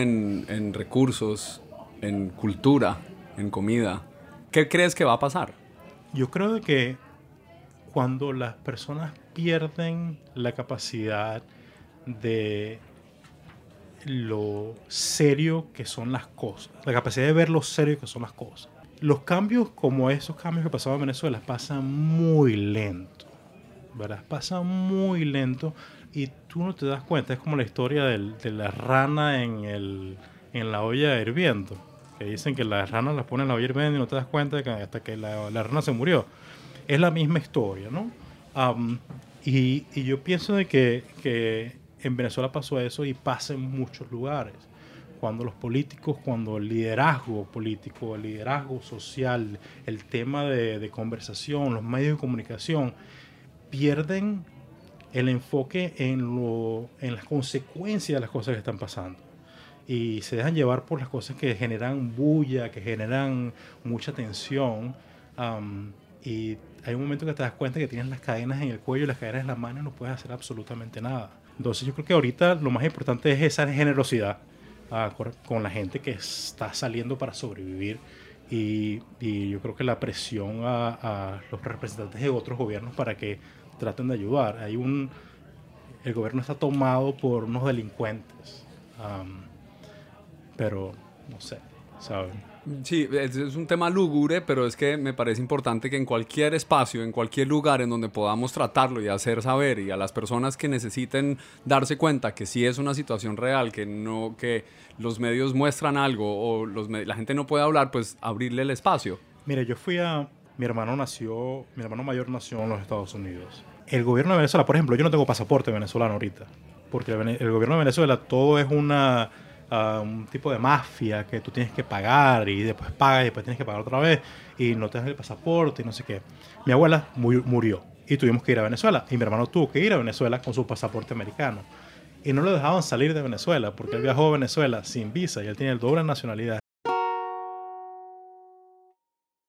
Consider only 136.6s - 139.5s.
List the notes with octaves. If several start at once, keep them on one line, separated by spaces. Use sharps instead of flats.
F#4 A#4 A#5